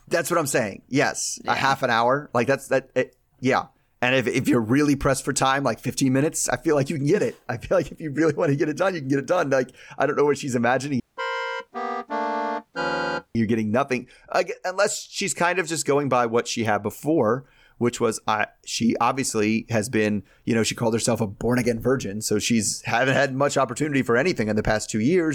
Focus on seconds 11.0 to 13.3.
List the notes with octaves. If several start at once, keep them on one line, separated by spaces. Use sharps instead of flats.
A#4 C5 B5 C6
A#3 B3 G4
A3 A#3 D4
D#2 F3 C#4 B4 F6 G6